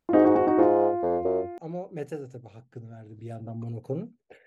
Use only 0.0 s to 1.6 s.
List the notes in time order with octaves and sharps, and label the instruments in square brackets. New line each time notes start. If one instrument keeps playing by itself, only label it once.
[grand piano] F4
[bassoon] G#2 [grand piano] D#4 F#4
[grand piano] D#4 F#4
D#4 F#4
D#4 F#4
[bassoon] G#2 [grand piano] F4
[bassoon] F2
F#2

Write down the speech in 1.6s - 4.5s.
Ama Mete de tabii hakkını verdi bir yandan Monaco'nun.